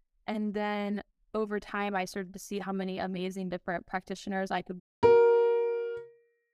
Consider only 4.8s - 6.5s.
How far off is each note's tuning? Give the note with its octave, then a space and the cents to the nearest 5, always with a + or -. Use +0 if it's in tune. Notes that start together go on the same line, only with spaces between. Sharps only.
F#4 +5 A#4 +10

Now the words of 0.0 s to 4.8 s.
And then over time, I started to see how many amazing different practitioners I could